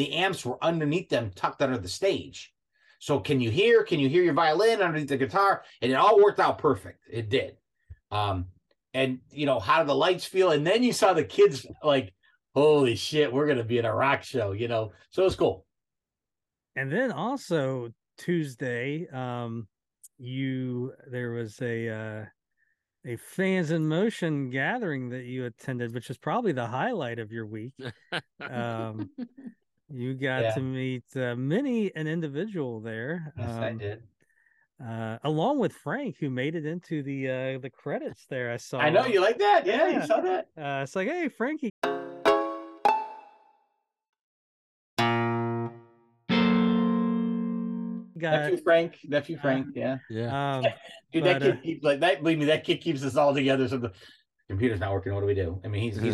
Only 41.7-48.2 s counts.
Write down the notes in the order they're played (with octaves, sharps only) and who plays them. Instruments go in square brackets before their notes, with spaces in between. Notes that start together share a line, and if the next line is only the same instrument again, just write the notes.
[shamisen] C#3 F3
E4 G#4 C#5
G#5 A5
[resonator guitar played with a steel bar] A#2
[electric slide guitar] F#3 A#3 A4 A#4 C5